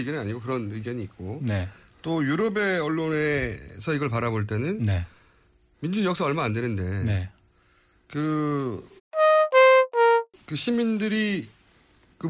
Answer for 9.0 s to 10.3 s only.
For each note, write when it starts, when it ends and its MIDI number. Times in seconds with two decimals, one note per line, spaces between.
9.16 9.44 75
9.54 9.81 72
9.95 10.18 70